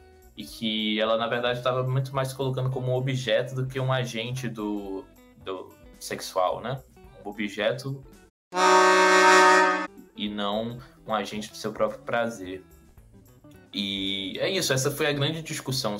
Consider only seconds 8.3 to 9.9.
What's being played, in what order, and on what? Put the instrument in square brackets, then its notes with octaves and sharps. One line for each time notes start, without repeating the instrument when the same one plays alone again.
[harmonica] F#3 D4 D#4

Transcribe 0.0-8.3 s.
E que ela, na verdade, estava muito mais colocando como um objeto do que um agente do, do sexual, né? Um objeto